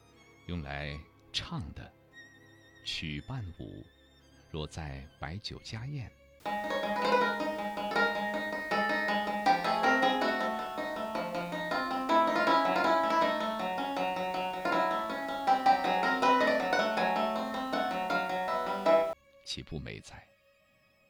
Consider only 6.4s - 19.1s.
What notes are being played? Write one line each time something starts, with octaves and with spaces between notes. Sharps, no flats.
G#3
D#4
C#5
G#3
B4
G#3 C5
B4
G#3 A#4
D#4
G#3
G#3
A4
G#3 A#4
G#3
D#4
D#4
G#3 A4
D#4
G#3
G#3
F3 G4
A3 G#4
C4 A#4
C4 G#4
A3 F#4
A3
A3
D#4
A3
F3
F3
D#4
C4 F4
C4
A3 E4
D#4
F4
C#4 E4
F#3
F4
C#4 E4
A3
E4
A3 D#4
A3
F#3
C#4
F#3
F#3
F#3
F#3
F4
F#3 E4
A3
C#4
C#4
C4 G4
F#3 G4
F#3 G#4
C4 A#4
C4 B4
A3 D#5
D5
F#3
F#5
A3
F#3 G#5
A3
C4
C4
A3 F#5
F#3
F#3 F5
F#3
B3 E5
G3
E3 E5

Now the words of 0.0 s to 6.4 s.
用来唱的，曲伴舞。若在摆酒家宴，